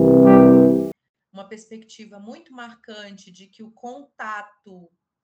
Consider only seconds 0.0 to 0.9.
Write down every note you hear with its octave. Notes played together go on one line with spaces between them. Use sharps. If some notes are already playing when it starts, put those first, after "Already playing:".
Already playing: C2 C3 E3
G3 G4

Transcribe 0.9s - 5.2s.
uma perspectiva muito marcante de que o contato